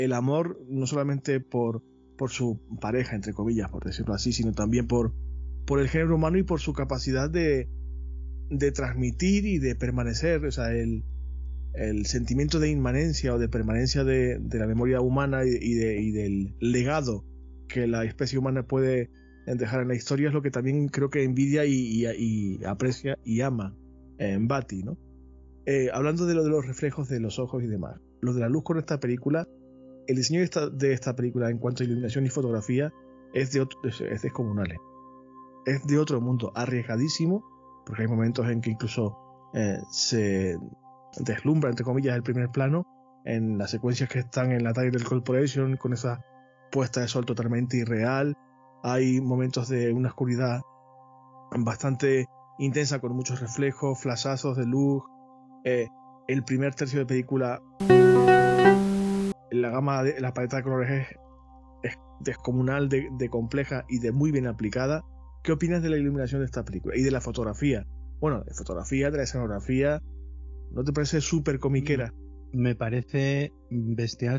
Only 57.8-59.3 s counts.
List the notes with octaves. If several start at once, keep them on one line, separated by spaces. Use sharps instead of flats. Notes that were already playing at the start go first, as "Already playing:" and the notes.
Already playing: G3
C3 F#4
B3
F#4
C3
F#4
G3 G4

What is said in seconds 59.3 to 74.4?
la gama de la paleta de colores es, descomunal, de, compleja y de muy bien aplicada. ¿Qué opinas de la iluminación de esta película y de la fotografía? bueno, de fotografía, de la escenografía, ¿no te parece súper comiquera? Me parece bestial,